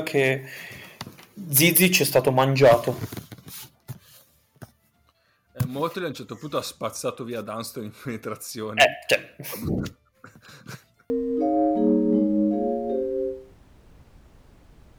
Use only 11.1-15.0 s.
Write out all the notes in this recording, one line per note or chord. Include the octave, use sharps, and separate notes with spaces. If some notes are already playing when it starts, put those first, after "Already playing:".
Already playing: C4 A#4
D#4 G#4 C#5 F5
G3 A#3 D#4 G#4 C#5
G#3 D#4 A#4 C#5
A#3 F4 G#4 C#5 F5
C#4 G4 C5